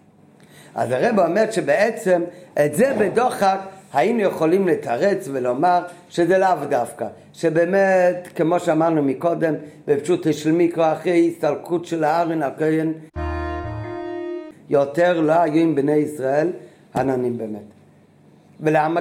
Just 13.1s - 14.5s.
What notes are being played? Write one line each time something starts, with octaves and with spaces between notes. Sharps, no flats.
D#2 D#4 F4
A2 D#4
F4